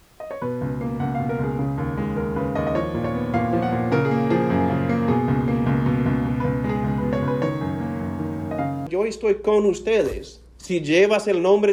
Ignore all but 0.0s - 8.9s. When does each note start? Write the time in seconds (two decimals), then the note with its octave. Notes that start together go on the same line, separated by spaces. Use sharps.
0.20 D#5
0.31 C#5
0.42 B2 B4
0.61 C#2
0.81 A#3
1.00 C#2 F#5
1.15 B2 F5
1.29 A#4
1.39 C#2 G#4
1.59 C#3
1.78 D#2
1.97 G#3
2.16 D#2 A#4
2.36 C#3 B4
2.55 D#2 D#5
2.67 D#5
2.75 F3 C#5
2.94 A#2
3.04 C#5
3.14 B3
3.34 A#2 F5
3.53 F3
3.62 F#5
3.72 A#2
3.92 C#3 A#4
4.05 G#4
4.11 A#3
4.30 F3 G#4
4.50 F#2
4.70 C#3
4.89 A#3
5.08 B2 G#4
5.28 C#2
5.48 A#3
5.66 C#2
5.86 B2
6.06 C#2
6.25 B2
6.40 C#2 B4
6.64 G#3
6.69 G#4
6.84 C#2
6.98 B2 B4
7.13 C#5
7.22 C#2
7.28 B4
7.42 D#3 C#5
7.61 F#2
7.80 A#3
8.00 F#2
8.19 D#3
8.39 F#2
8.51 D#5
8.58 C#3 F5